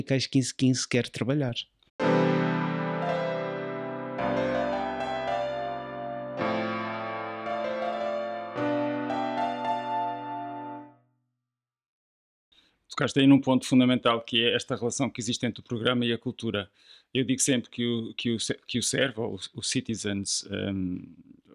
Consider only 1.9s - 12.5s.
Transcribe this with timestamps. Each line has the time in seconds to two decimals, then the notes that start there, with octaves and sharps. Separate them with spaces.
2.00 C3 E3 G3 B3 D4 A4 C5
3.02 F5
3.09 C5 E5
4.18 C2 C3 F3 B3 D4 D5 F5
4.37 C5 E5
4.55 D5 F5
4.73 E5 G5
5.00 E5 G5
5.27 D5 F5
6.37 A2 F3 C4
7.46 D5 F5
7.64 C5 E5
7.82 D5 F5
7.93 E5
8.00 D5 F5
8.56 B2 B3 D4
9.10 E5 G5
9.37 F5 A5
9.65 F5 A5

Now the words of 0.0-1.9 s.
a CAIS 1515 quer trabalhar.